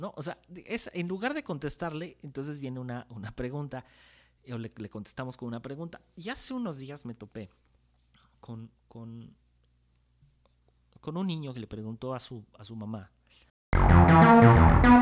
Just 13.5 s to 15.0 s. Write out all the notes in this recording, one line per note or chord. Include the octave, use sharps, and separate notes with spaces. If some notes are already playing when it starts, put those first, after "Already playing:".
F#1
F2
E3
A#3
A#2
E2
F1
B3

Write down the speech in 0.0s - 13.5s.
¿No? O sea, es, en lugar de contestarle, entonces viene una, una pregunta o le, contestamos con una pregunta. Y hace unos días me topé con, con, con un niño que le preguntó a su, a su mamá,